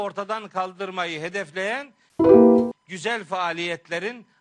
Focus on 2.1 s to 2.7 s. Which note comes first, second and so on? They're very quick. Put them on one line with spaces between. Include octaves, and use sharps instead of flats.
E4 B4 G4 A#3